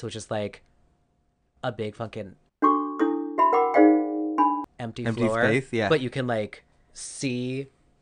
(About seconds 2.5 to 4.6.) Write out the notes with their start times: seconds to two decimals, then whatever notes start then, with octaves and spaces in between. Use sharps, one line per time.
2.62 D4 F#4 A4 C#6 D6
2.99 D4 E4 A4 D#6
3.38 F#4 E5 B5
3.53 A#4 F#5 G5 B5 D6
3.74 D#4 G#4 C5 D5 F5 G5
4.38 D4 G#5 B5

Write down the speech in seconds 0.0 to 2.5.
So it's just like a big fucking